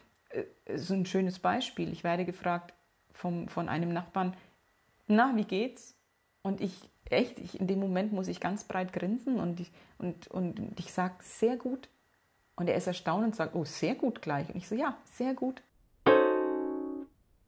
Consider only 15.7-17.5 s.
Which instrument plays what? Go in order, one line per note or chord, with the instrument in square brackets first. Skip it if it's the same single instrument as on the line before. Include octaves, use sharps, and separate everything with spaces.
[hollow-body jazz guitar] C#4 D#4 F#4 A4 C5